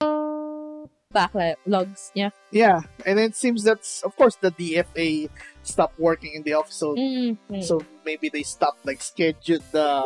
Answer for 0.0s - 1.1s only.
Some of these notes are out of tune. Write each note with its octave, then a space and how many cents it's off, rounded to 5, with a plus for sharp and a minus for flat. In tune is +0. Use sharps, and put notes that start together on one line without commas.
D#4 -45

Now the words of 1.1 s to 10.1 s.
of backlogs. Yeah. Yeah, and it seems that's of course the DFA stopped working in the office, so Mm, mm. so maybe they stopped like schedule the